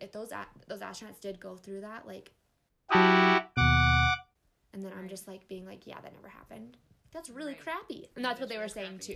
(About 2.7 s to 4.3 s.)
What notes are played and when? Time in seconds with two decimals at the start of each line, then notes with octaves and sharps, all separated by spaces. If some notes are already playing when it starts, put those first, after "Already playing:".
2.91 F#3 E4 F#4 G4 A5 D#6
3.57 D#2 B2 F#5 D6